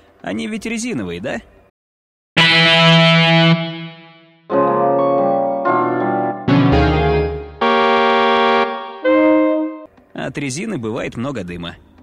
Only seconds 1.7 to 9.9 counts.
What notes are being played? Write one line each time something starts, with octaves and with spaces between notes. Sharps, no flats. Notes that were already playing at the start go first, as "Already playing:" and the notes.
E3 B5
C#3 F3 G#3
A#3
C#6
G3
B2 E3 D4 F4
G3
B2 D3 E3 F3 B3 C#4
D2 D#3 G#4 F5 G5 D#7
A#3 G4 C#5
D#4 C5